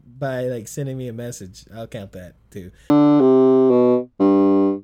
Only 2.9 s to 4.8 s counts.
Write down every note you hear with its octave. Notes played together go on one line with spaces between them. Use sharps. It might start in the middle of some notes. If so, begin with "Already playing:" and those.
Already playing: D3
C3
B2
G2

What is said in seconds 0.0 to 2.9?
by like sending me a message. I'll count that too.